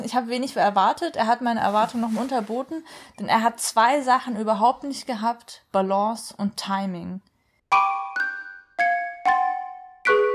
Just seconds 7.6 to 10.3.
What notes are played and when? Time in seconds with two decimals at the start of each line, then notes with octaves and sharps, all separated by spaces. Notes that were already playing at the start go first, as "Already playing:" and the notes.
7.72 G5 B5 C#6 D6 D7 D#7
8.16 F#6 G6
8.79 F5 G#6 C#7
9.25 F#5 G5 C6 A6
10.05 G#4 B4 C#6 F#6 B6 D7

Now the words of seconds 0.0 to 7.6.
Ich habe wenig erwartet. Er hat meine Erwartungen noch unterboten, denn er hat zwei Sachen überhaupt nicht gehabt: Balance und Timing.